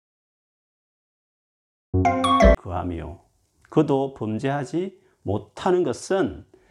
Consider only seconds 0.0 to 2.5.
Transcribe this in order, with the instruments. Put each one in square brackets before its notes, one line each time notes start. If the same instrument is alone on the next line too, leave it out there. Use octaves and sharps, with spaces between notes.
[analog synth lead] F#2
[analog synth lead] C4 [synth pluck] F5
[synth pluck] C#6
A1 G3 E5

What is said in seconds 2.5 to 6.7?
거하며 그도 범죄하지 못하는 것은